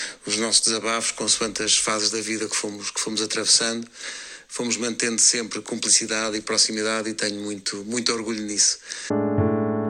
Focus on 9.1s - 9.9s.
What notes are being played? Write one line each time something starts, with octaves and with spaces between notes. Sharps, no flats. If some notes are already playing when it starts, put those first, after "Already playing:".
Already playing: A2 G#3 D4
A2